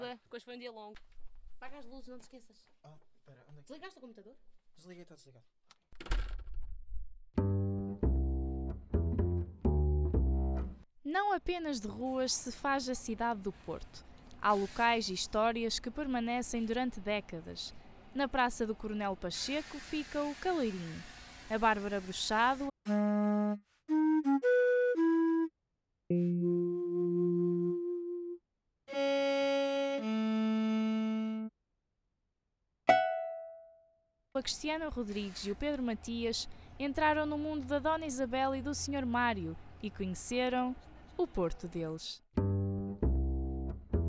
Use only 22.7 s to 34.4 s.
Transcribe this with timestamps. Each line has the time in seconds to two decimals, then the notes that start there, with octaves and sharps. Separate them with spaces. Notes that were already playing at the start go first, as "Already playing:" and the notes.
22.86 G#3
23.89 D#4
24.24 C#4
24.43 B4
24.96 E4
26.10 F3
26.41 F4
28.91 C#4
30.02 A3
32.89 E5 F#5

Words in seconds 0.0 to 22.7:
embora. depois foi um dia longo. Apaga as luzes, não te esqueças. Ah, espera, onde é que... Desligaste o computador? Desliguei, está desligado. Não apenas de ruas se faz a cidade do Porto. Há locais e histórias que permanecem durante décadas. Na Praça do Coronel Pacheco fica o Caleirinho. A Bárbara Bruxado,